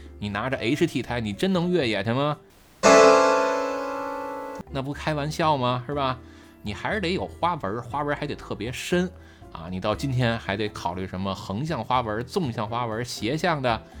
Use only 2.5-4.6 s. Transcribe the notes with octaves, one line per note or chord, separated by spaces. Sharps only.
C#4 D4 E4 A4 B4 C5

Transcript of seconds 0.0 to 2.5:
你拿着 HT 胎，你真能越野去吗？